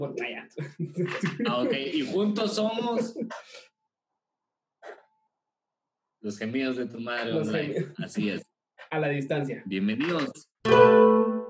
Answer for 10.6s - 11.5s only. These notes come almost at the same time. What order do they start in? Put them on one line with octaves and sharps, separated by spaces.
A3 G4 B4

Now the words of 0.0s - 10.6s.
Pues, vaya. Ah, ok. Y juntos somos Los Gemidos de tu Madre Los. Así es. A la distancia. Bienvenidos.